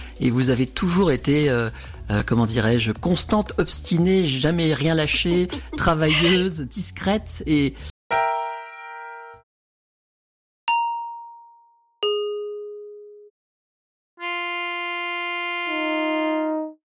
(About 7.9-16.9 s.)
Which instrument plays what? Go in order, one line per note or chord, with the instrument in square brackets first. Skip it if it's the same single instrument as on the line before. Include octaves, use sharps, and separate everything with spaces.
[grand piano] A#4 E5 G5 A#5
[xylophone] A#5
G#4
[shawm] F4
[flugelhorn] D#4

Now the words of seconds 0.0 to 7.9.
et vous avez toujours été, euh, euh, comment dirais-je, constante, obstinée, jamais rien lâché, travailleuse, discrète, et